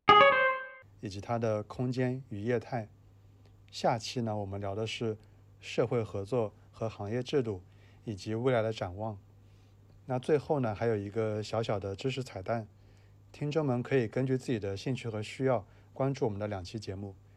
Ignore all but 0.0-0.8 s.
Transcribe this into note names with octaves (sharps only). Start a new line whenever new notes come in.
G#4
C#5
C5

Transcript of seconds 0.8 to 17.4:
以及它的空间与业态，下期呢，我们聊的是社会合作和行业制度以及未来的展望。那最后呢，还有一个小小的知识彩蛋。听众们可以根据自己的兴趣和需要关注我们的两期节目，